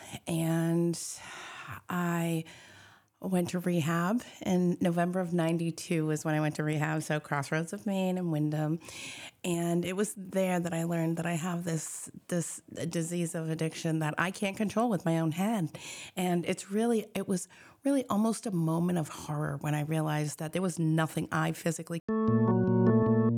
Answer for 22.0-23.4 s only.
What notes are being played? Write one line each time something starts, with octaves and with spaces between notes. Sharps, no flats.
A3
A#2
F#3
A#2
A3
A#2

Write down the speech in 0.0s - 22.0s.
and I went to rehab in November of 92 was when I went to rehab. So Crossroads of Maine and Windham. And it was there that I learned that I have this this disease of addiction that I can't control with my own head. And it's really it was really almost a moment of horror when I realized that there was nothing I physically